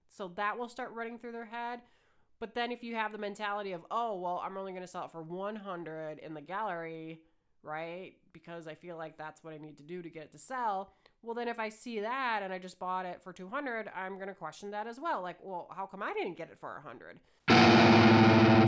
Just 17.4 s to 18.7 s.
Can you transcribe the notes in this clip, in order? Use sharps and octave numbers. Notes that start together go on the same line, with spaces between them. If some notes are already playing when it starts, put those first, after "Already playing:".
A2 A#3 E4 F4 B4 F#5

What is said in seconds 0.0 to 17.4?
So that will start running through their head. But then if you have the mentality of, oh, well, I'm only going to sell it for 100 in the gallery, right? Because I feel like that's what I need to do to get it to sell. Well, then if I see that and I just bought it for 200, I'm going to question that as well. Like, well, how come I didn't get it for 100?